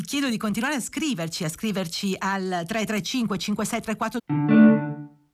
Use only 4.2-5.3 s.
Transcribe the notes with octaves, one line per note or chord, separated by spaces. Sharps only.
D3
A3 D4
D3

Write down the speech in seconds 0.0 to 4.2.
chiedo di continuare a scriverci, a scriverci al 335 5634